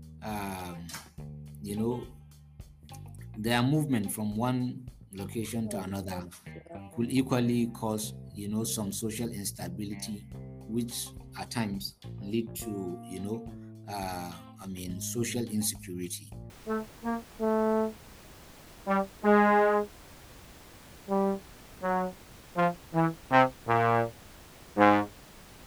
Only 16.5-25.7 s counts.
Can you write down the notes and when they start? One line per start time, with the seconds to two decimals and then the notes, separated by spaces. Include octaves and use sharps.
16.67 A3
17.04 A#3
17.41 A3
18.88 G3
19.25 G#3
21.10 G3
21.83 F#3
22.56 F3
22.94 E3
23.31 C3
23.68 A#2
24.78 G#2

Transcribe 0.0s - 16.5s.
um, you know their movement from one location to another could equally cause you know some social instability which at times lead to you know uh, i mean social insecurity.